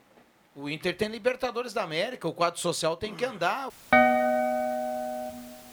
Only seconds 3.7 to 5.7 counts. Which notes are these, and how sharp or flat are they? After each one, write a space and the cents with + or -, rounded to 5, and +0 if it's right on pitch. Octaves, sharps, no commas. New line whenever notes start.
B3 -20 D#5 +0 F#5 +30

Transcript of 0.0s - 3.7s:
O Inter tem Libertadores da América, o quadro social tem que andar.